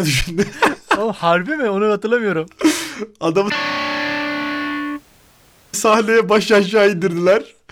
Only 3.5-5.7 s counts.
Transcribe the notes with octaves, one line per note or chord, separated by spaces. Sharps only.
D4 C#5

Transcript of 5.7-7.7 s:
sahneye baş aşağı indirdiler.